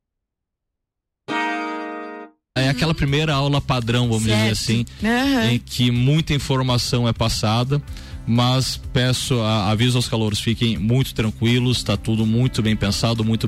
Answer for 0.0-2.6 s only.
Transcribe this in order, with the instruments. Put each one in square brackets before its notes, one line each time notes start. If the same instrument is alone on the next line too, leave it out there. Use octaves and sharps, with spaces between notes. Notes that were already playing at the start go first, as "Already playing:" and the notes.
[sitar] G#3 A#3 D#4